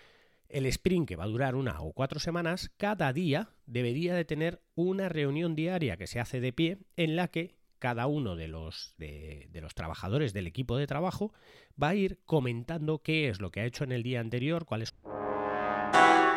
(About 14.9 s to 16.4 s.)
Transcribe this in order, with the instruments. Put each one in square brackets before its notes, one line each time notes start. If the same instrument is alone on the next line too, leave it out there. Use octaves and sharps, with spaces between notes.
[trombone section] D2 G#2
[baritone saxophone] E3 [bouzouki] F#4 C#5 [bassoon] G4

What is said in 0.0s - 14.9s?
El sprint, que va a durar una o cuatro semanas, cada día debería de tener una reunión diaria que se hace de pie en la que cada uno de los, de, los, trabajadores del equipo de trabajo va a ir comentando qué es lo que ha hecho en el día anterior, cuáles